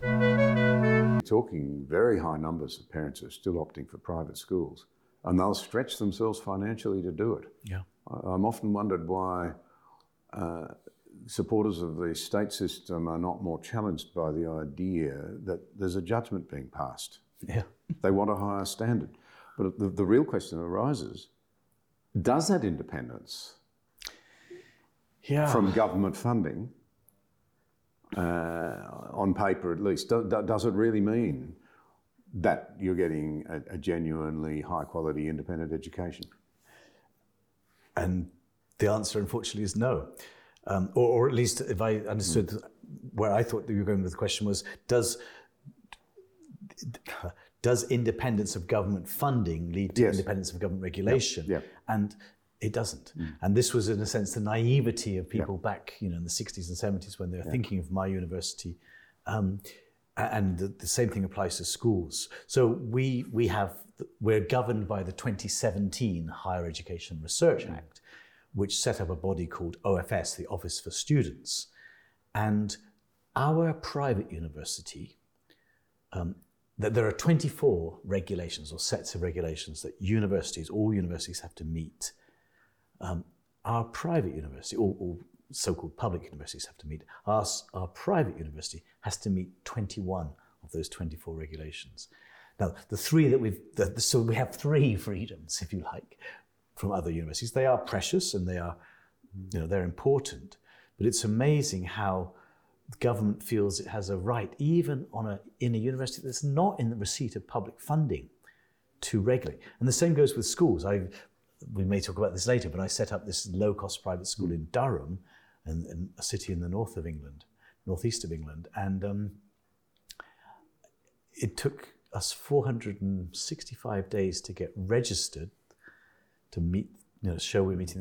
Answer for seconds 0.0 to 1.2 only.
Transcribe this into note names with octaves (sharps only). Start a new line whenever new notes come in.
B2 A3 B4
B4
C#5
B4
A4